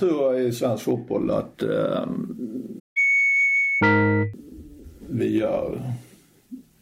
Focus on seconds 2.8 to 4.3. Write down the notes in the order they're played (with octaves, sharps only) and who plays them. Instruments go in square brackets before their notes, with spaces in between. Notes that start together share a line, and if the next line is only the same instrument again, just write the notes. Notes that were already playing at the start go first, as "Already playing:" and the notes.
[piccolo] C#7
[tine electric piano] G#2 A#4 B6